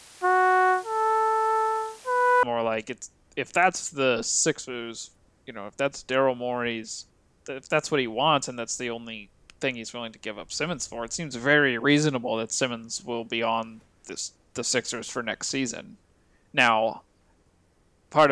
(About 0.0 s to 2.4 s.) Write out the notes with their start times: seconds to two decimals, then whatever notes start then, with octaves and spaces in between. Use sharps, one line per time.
0.24 F#4
0.85 A4
2.07 B4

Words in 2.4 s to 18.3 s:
more like it's if that's the Sixers, you know, if that's Daryl Morey's, if that's what he wants, and that's the only thing he's willing to give up Simmons for, it seems very reasonable that Simmons will be on this the Sixers for next season. Now, part